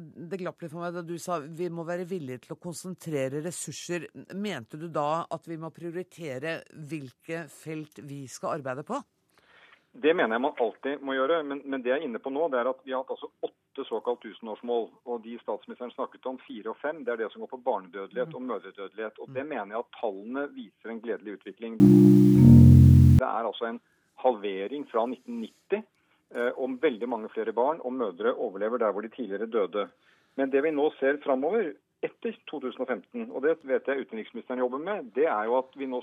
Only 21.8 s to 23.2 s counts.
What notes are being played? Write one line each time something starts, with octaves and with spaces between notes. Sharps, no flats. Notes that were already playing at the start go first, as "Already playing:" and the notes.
Already playing: C3 G3 D4 F4
F2 C3 F3 A#3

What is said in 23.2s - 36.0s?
Det er altså en halvering fra 1990 Eh, om veldig mange flere barn og mødre overlever der hvor de tidligere døde. Men det vi nå ser framover, etter 2015, og det vet jeg utenriksministeren jobber med, det er jo at vi nå